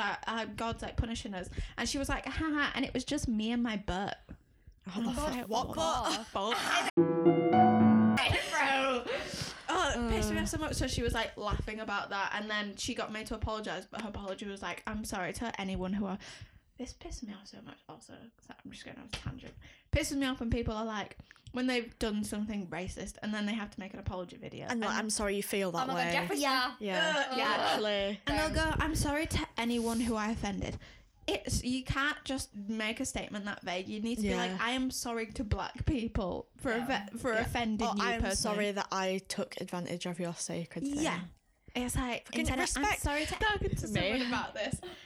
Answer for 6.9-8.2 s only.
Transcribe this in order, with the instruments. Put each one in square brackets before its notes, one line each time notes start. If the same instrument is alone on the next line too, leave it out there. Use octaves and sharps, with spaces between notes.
[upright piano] E3
E3 F5
A2 F#5
A2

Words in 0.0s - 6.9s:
our, our god's like punishing us, and she was like, haha, and it was just me and my butt. Oh the God, fuck? What what? butt?